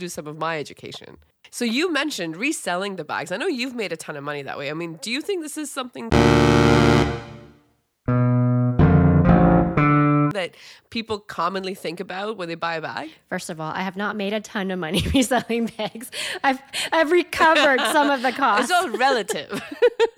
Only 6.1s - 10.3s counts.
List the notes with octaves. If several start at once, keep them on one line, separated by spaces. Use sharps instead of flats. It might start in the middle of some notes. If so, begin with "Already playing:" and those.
D2 A#2
B2
F2 D3 D#3
A1 D2 F3
D3